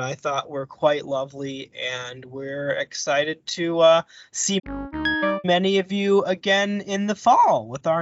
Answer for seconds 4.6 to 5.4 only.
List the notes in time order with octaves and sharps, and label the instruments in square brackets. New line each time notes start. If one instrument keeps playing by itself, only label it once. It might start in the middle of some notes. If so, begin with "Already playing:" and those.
[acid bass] G1 [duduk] C#4
[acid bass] D2 [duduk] D#4
[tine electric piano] G#6
[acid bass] G3 [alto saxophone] D5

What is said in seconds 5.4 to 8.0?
many of you again in the fall with our